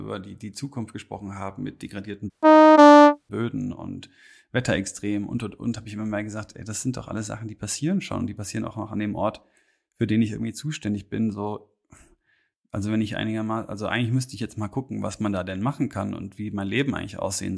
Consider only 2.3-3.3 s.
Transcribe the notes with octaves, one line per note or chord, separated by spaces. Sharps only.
D#4
D4